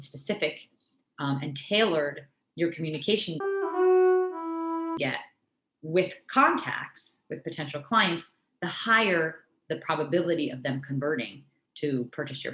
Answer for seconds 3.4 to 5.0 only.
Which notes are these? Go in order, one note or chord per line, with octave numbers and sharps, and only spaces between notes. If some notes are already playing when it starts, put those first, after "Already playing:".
Already playing: G4
E4
F#4
E4